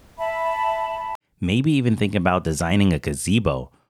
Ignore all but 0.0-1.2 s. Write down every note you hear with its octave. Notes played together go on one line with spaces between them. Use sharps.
E5 A5 B5